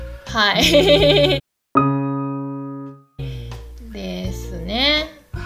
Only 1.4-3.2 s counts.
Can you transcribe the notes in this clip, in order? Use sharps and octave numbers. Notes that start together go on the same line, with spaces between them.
C#3 D#6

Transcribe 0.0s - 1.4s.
はうい。